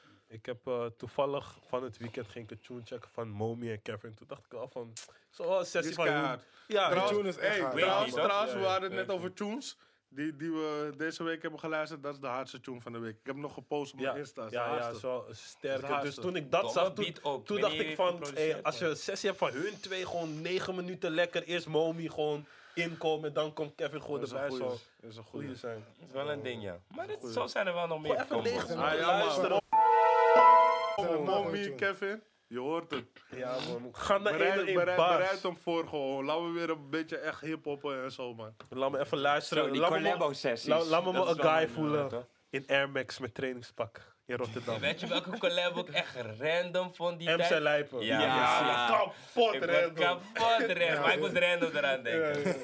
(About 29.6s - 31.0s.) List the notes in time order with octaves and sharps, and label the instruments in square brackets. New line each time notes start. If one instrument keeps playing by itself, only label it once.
[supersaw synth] A#4 B4 E5 [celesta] A5
[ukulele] E5 B5 [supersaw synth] C6